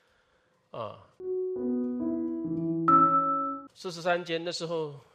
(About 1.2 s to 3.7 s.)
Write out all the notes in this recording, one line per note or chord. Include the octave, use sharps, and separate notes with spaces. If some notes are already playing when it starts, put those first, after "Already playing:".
Already playing: F#4
B3
E4
E3
C#4 E6